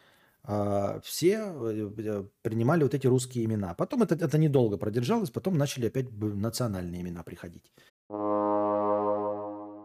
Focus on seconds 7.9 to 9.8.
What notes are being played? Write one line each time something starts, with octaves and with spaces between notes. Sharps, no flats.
G#2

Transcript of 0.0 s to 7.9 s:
а, все э, принимали вот эти русские имена. Потом это, это недолго продержалось, потом начали опять национальные имена приходить.